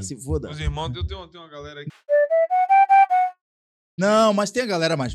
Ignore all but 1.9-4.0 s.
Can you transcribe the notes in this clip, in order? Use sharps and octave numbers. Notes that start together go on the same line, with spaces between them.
D5
E5
F#5
G5
G5
F#5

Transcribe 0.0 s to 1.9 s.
se foda. Os irmãos, eu tenho, tenho uma galera aqui.